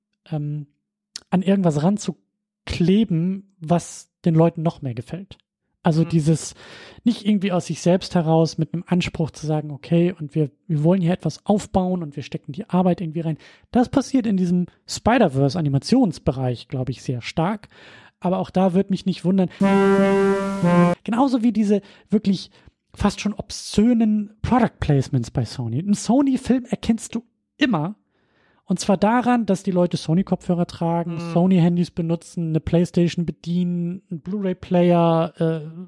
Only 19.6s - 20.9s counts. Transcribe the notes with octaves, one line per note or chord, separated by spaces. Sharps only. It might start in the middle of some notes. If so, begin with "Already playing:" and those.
G3
G3
F3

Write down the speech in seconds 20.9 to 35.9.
Genauso wie diese wirklich fast schon obszönen Product Placements bei Sony. Einen Sony-Film erkennst du immer. Und zwar daran, dass die Leute Sony-Kopfhörer tragen, Mhm. Sony-Handys benutzen, eine Playstation bedienen, einen Blu-ray-Player, äh,